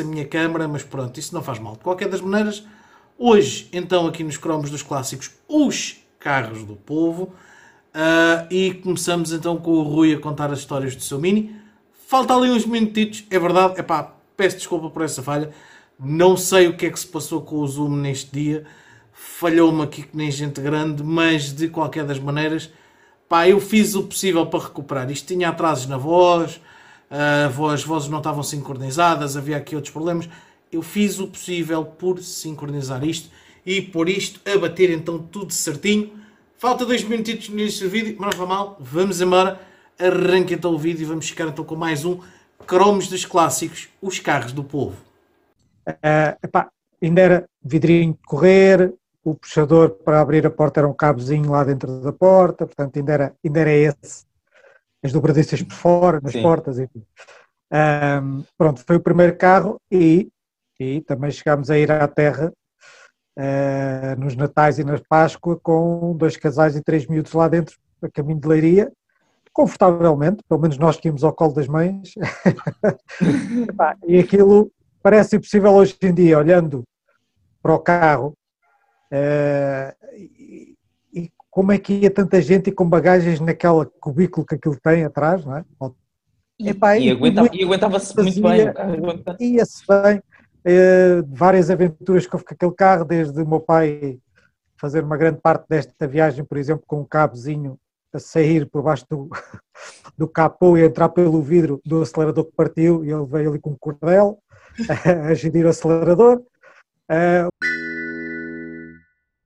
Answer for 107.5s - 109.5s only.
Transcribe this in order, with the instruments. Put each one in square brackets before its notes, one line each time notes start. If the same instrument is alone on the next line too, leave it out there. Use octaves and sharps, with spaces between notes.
[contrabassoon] E2 [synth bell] F#6 A6 B6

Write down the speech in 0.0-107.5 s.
minha câmera, mas pronto, isso não faz mal. De qualquer das maneiras, hoje, então, aqui nos cromos dos clássicos, os carros do povo. Uh, e começamos então com o Rui a contar as histórias do seu Mini. Falta ali uns minutitos, é verdade, é pá, peço desculpa por essa falha. Não sei o que é que se passou com o Zoom neste dia falhou-me aqui que nem gente grande, mas de qualquer das maneiras, pá, eu fiz o possível para recuperar. Isto tinha atrasos na voz, as vozes não estavam sincronizadas, havia aqui outros problemas. Eu fiz o possível por sincronizar isto e por isto a bater então tudo certinho. Falta dois minutos no início do vídeo, mas não vai mal, vamos embora. Arranque então o vídeo e vamos ficar então com mais um Cromos dos Clássicos, os carros do povo. Uh, epá, ainda era vidrinho de correr, o puxador para abrir a porta era um cabozinho lá dentro da porta, portanto ainda era, ainda era esse, as dobradiças por fora, nas Sim. portas, enfim. Um, pronto, foi o primeiro carro e, e também chegámos a ir à terra uh, nos Natais e na Páscoa com dois casais e três miúdos lá dentro, a caminho de Leiria, confortavelmente, pelo menos nós que íamos ao colo das mães, e aquilo parece impossível hoje em dia, olhando para o carro e, e, como é que ia tanta gente e com bagagens naquela cubículo que aquilo tem atrás, não é? E, Epá, e, aguentava, e aguentava-se muito bem. Ia-se bem. Uh, várias aventuras que houve com aquele carro, desde o meu pai fazer uma grande parte desta viagem, por exemplo, com um cabozinho a sair por baixo do, do capô e entrar pelo vidro do acelerador que partiu e ele veio ali com um cordel a, a gerir o acelerador. Uh,